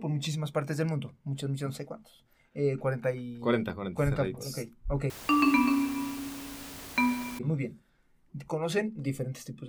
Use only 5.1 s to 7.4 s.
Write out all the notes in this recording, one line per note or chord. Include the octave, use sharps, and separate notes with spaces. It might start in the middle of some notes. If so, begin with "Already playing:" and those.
D4
C#4
B3
C#4
B3